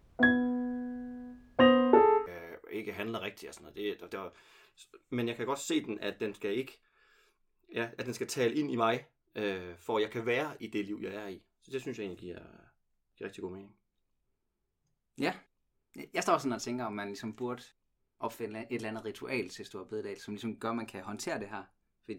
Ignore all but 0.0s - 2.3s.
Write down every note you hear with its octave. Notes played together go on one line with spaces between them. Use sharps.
B3 G#6
B3 C5 D#6 A#6 F7
G#4 A4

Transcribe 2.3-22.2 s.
øh, ikke handler rigtigt og sådan noget. Det, det, det var, men jeg kan godt se den, at den skal ikke, ja, at den skal tale ind i mig, øh, for jeg kan være i det liv, jeg er i. Så det synes jeg egentlig giver, giver rigtig god mening. Ja. Jeg står sådan og tænker, om man ligesom burde opfinde et eller andet ritual til Stor Bededag, som ligesom gør, at man kan håndtere det her. Fordi